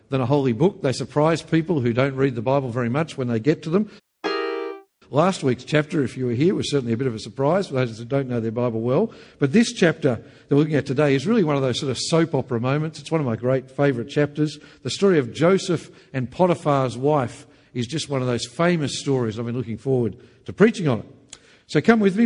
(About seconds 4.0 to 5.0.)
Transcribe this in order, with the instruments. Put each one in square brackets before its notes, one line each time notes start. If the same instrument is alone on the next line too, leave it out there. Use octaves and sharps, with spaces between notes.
[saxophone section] E4 G4 [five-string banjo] G#4 A#4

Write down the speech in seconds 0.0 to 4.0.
than a holy book. They surprise people who don't read the Bible very much when they get to them.